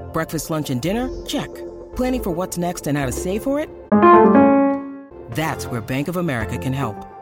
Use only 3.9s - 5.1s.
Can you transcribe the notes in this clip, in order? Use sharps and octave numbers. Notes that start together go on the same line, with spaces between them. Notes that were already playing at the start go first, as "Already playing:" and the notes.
G#3
F4
A3
G3
C#4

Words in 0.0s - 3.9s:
Breakfast, lunch, and dinner? Check. Planning for what's next and how to save for it?